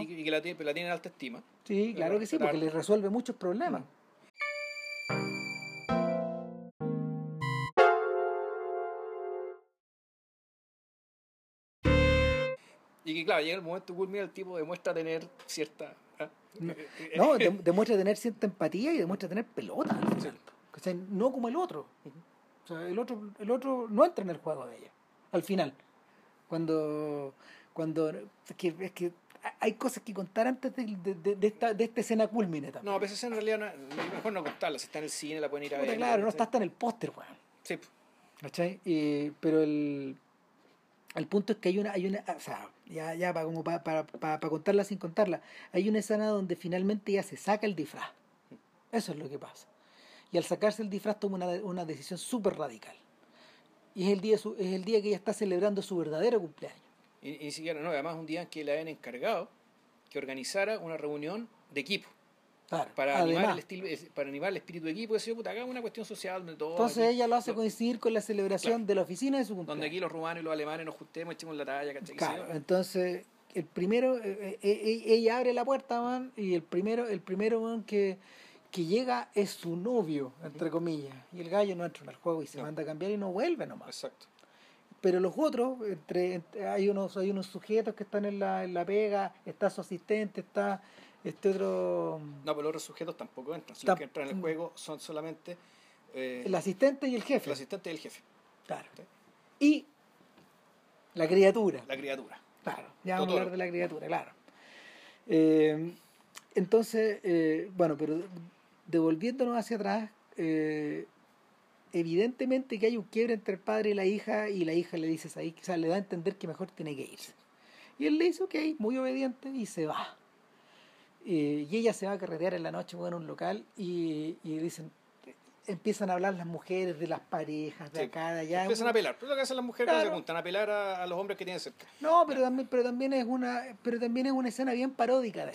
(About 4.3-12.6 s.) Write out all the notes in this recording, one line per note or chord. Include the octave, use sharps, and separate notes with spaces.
D5 C#7 D7
C3 D#3 G3
F3 A#3 C4 B4 E5
D#3 G#3 A#3 C4
C3 B5 C6
F#4 G#4 A4 C5 F5
D1 D3 B3 C5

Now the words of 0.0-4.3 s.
Y, que la tiene, pero la tiene en alta estima. Sí, claro que sí, porque le resuelve muchos problemas.